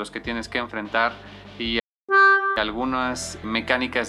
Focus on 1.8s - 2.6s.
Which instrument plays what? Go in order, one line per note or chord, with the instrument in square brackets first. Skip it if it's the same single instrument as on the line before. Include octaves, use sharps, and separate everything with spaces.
[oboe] G4